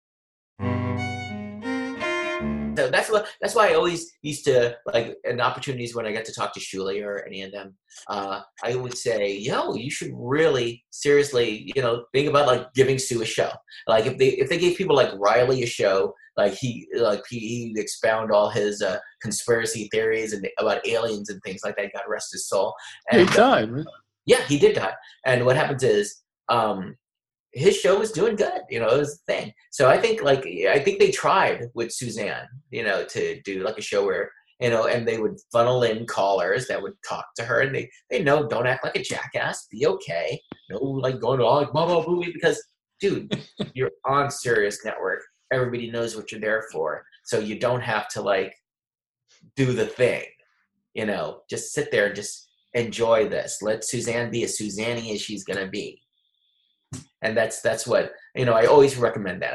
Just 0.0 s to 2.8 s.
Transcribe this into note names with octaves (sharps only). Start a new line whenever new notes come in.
G2 B2
F#5
G#3
C4 A#4
D#4 F4
D2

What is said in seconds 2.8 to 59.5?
So that's what that's why I always used to like in opportunities when I get to talk to Shuli or any of them. Uh, I would say, yo, you should really seriously, you know, think about like giving Sue a show. Like if they if they gave people like Riley a show, like he like he, he expound all his uh, conspiracy theories and about aliens and things like that. God rest his soul. he And uh, died. Right? yeah, he did die. And what happens is, um, his show was doing good. You know, it was the thing. So I think like I think they tried with Suzanne, you know, to do like a show where you know, and they would funnel in callers that would talk to her, and they they know don't act like a jackass, be okay, no like going all like blah blah blah because dude, you're on Sirius Network. Everybody knows what you're there for, so you don't have to like do the thing. You know, just sit there and just enjoy this. Let Suzanne be as Suzanne as she's gonna be. And that's that's what you know. I always recommend that.